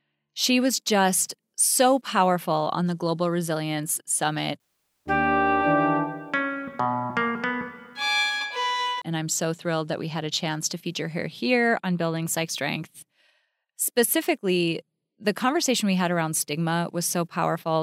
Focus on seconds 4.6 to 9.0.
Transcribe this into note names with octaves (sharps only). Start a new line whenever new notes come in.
D#2 D4 G4
D#3 E3 D4
C#4
B2
A#3
B3
G#5 D6
B4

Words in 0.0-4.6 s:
She was just so powerful on the Global Resilience Summit.